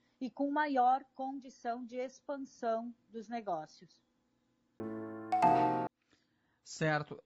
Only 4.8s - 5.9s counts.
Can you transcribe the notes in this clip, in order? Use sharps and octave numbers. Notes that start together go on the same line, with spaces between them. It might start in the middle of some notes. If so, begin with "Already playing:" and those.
Already playing: A2 A3 C#4 F4
F#5
C3 F3 A#3 D#4 F#4 F5 A5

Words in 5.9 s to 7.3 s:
Certo.